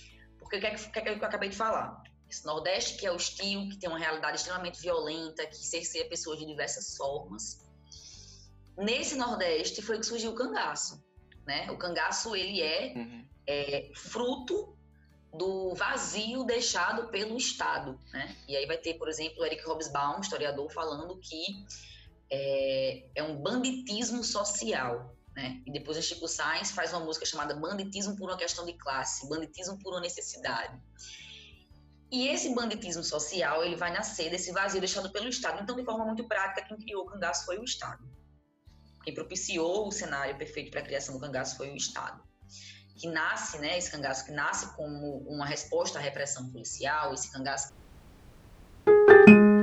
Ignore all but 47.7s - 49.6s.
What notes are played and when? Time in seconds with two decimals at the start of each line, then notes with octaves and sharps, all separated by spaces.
48.87 G#4
49.08 G4 G#4 A6
49.27 G#3 D#7